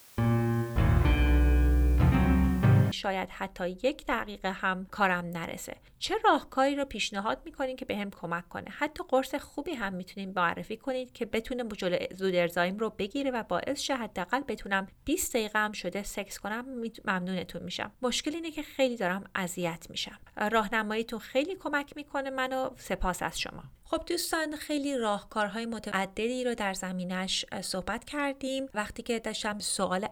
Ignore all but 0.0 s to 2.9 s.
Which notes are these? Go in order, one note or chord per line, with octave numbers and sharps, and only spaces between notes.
A#2
G#1 D#2 A#2
B1 D3
E2 C3 F3
C#2 F#3 C4
G#2 C3 D#3 G3